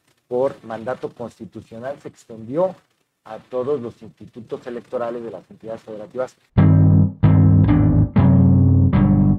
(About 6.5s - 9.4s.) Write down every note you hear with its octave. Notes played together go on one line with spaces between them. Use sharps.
G2 D#3 G3 C4
D2 G2 D#3 C4
G#1 E2 A2 D4
F#2 C3 F#3 G#3
G1 G2 B2 F#3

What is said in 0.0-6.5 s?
por mandato constitucional se extendió a todos los institutos electorales de las entidades federativas,